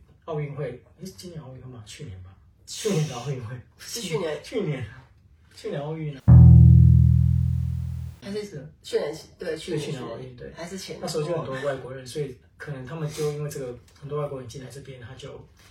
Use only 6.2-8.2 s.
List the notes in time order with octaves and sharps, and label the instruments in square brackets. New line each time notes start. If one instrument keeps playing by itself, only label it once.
[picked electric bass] B1 E2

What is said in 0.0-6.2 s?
奥运会，诶，今年奥运会吗？去年吧。去年的奥运会 是去年，去年，去年奥运呢？